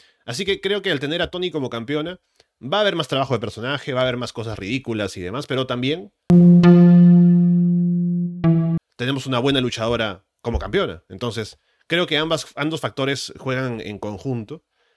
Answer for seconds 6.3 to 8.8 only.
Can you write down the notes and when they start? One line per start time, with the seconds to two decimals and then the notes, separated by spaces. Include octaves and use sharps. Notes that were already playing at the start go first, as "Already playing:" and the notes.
Already playing: F3
6.63 F3
8.44 E3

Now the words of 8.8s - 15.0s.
tenemos una buena luchadora como campeona. Entonces, creo que ambas, ambos factores juegan en conjunto.